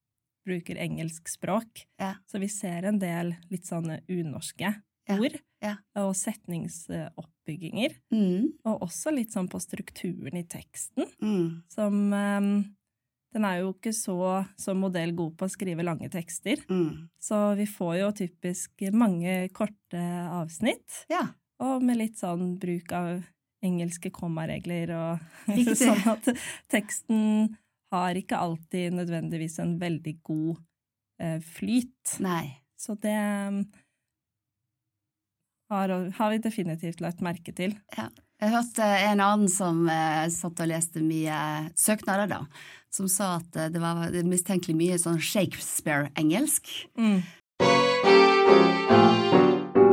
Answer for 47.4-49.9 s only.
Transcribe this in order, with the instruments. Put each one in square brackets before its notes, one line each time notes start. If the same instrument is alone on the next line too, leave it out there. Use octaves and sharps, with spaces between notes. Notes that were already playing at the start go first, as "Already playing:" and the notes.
[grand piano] C#3 F#3 A#3 [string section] B4 C#5
[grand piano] G3 A#3 C#4 [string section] G4 A4
[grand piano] F3 G#3 C#4 F#4 A#4 [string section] G4 A4
[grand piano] A#2 F3 A3 [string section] F4 G4
[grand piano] D3 F#3 B3 D4 F#4
A#2 G3 B3 D4 F#4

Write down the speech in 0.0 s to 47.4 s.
bruker engelsk språk. Ja. Så vi ser en del litt sånne unorske Ja, ord ja. og setningsoppbygginger. Mm. Og også litt sånn på strukturen i teksten. Mm. som eh, Den er jo ikke så som modell god på å skrive lange tekster, Mm. så vi får jo typisk mange korte avsnitt, Ja. og med litt sånn bruk av engelske kommaregler og sånn at teksten har ikke alltid nødvendigvis en veldig god eh, flyt. Nei. Så det har, har vi definitivt lagt merke til. Ja. Jeg hørte en annen som eh, satt og leste mye søknader, da, som sa at eh, det var mistenkelig mye sånn Shakespeare-engelsk, Mm.